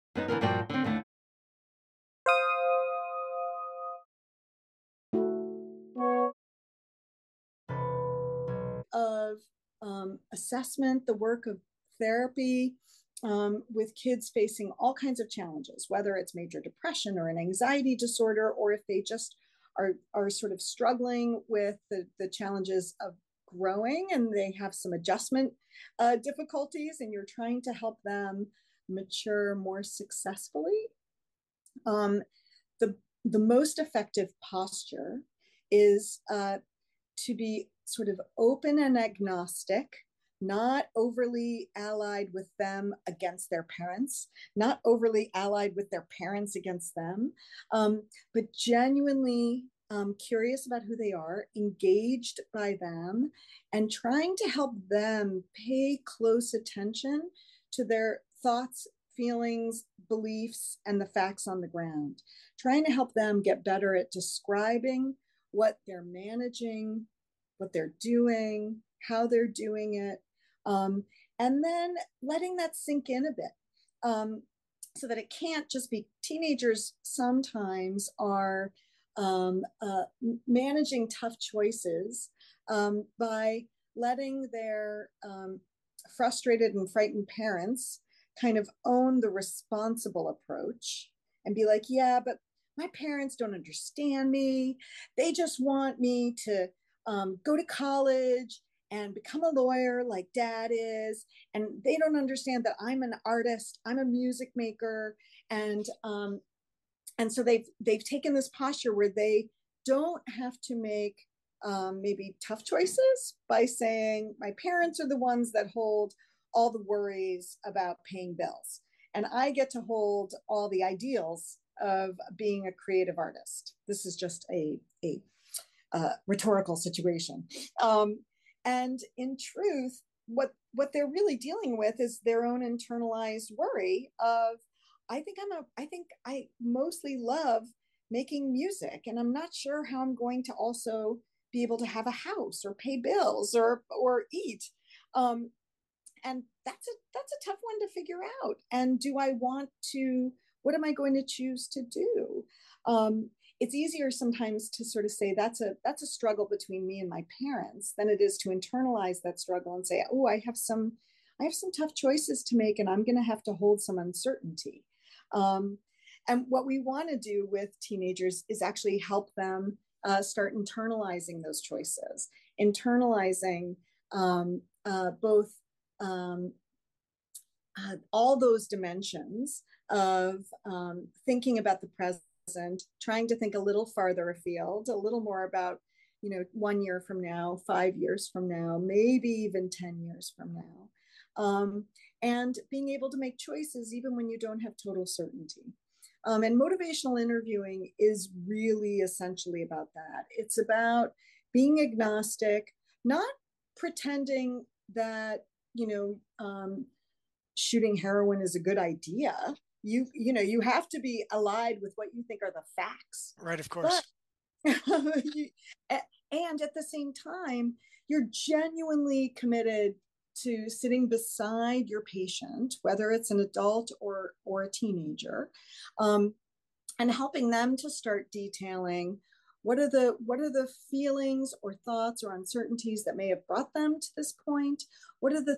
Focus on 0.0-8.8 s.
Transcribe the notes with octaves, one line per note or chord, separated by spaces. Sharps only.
F#2 B3 D#4
D3 E3 F#3 A#4
G2 A#2 F3 F#4 D5 G5
D3 C4
D#2 D3 A3
C5 F5 D#6
A3 E4 F#4
B3 B4 C#5
E1 C3 A4 B4 C#5 A6
B1 C#5 G#6